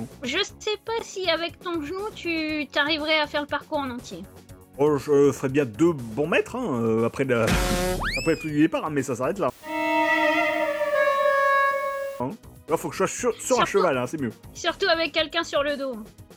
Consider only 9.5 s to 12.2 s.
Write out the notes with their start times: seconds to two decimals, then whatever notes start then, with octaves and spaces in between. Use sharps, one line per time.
9.66 D#4 E5
10.55 D5
10.94 C#5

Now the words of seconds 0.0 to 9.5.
hein. Je sais pas si avec ton genou, tu t'arriverais à faire le parcours en entier. Oh, je ferais bien deux bons mètres hein, euh, après, le... après le du départ, hein, mais ça s'arrête là.